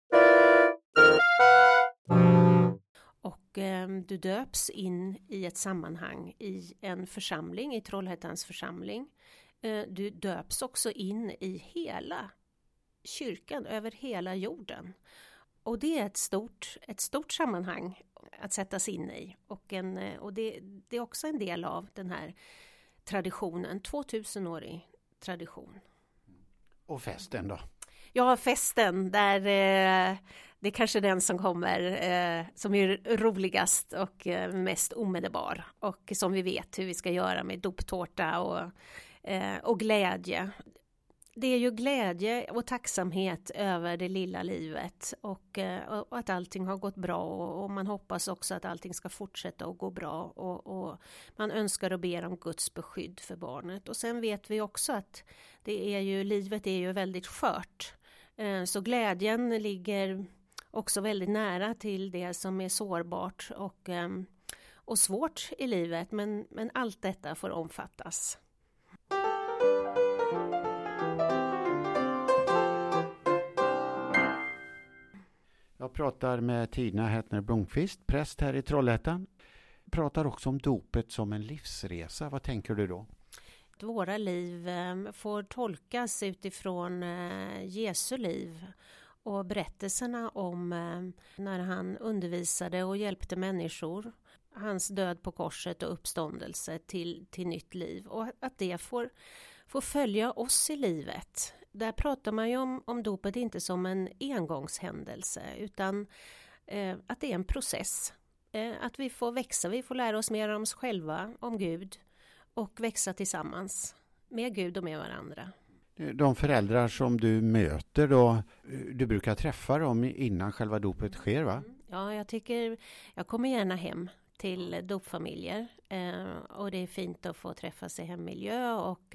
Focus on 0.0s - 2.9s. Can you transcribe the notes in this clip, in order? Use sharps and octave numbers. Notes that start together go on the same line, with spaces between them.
E4 F4 A#4 B4 D5
F2 D#3 A#4 F6
F5
B4 F5 F#5
G2 B2 F3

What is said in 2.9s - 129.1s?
Och ehm, du döps in i ett sammanhang i en församling, i Trollhättans församling. Eh, du döps också in i hela kyrkan, över hela jorden. Och det är ett stort, ett stort sammanhang att sättas in i och, en, eh, och det, det är också en del av den här traditionen, 2000-årig tradition. Och festen då? Ja, festen, där eh, det är kanske den som kommer eh, som är roligast och eh, mest omedelbar och som vi vet hur vi ska göra med doptårta och, eh, och glädje. Det är ju glädje och tacksamhet över det lilla livet eh, och, och att allting har gått bra och, och, man hoppas också att allting ska fortsätta att gå bra och, och, man önskar och ber om Guds beskydd för barnet. Och sen vet vi också att det är ju, livet är ju väldigt skört. Eh, så glädjen ligger också väldigt nära till det som är sårbart och, eh, och svårt i livet men, men allt detta får omfattas. Jag pratar med Tina Hettner Blomqvist, präst här i Trollhättan. Pratar också om dopet som en livsresa. Vad tänker du då? Våra liv eh, får tolkas utifrån eh, Jesu liv och berättelserna om eh, när han undervisade och hjälpte människor. Hans död på korset och uppståndelse till, till nytt liv och att det får, får följa oss i livet. Där pratar man ju om, om dopet inte som en engångshändelse utan eh, att det är en process. Eh, att vi får växa, vi får lära oss mer om oss själva, om Gud och växa tillsammans med Gud och med varandra. De föräldrar som du möter då, du brukar träffa dem innan själva dopet sker va? Mm. Ja, jag tycker, jag kommer gärna hem till dopfamiljer eh, och det är fint att få träffas i hemmiljö och